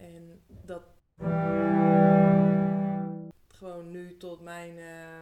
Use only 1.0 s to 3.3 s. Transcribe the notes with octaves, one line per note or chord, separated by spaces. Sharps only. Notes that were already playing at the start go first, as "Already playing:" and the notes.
E3 G3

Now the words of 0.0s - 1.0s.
En dat